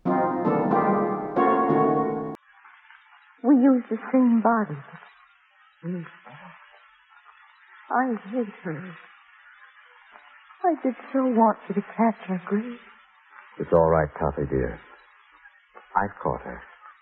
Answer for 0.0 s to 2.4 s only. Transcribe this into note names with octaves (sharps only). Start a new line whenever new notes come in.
F#3 C4 D#4 F4
D#3 G3 A#3 B3 D4 A4
G3 G#3 F4 G4
A3 A#3 C#4 F4 F#4 C#5
D#3 A3 C#4 F#4